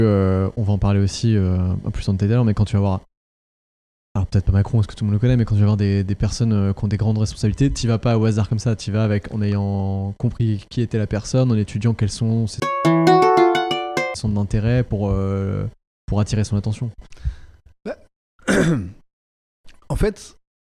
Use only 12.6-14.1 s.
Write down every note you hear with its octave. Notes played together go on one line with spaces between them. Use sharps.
C#5
E3
F#4
A4
F4
F#5
D5
C5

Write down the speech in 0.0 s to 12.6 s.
on va en parler aussi plus en détail, mais quand tu vas voir. Alors peut-être pas Macron, parce que tout le monde le connaît, mais quand tu vas voir des, personnes qui ont des grandes responsabilités, tu vas pas au hasard comme ça, tu vas avec en ayant compris qui était la personne, en étudiant quels sont ses